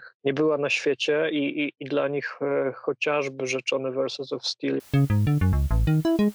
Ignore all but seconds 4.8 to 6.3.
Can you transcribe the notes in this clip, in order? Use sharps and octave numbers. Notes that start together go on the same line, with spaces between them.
C#3
G#2
D3
F#2
C#2
A1
D#3
E4
G#3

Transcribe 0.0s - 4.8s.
nie była na świecie i, i, i dla nich e, chociażby rzeczony Verses of Steel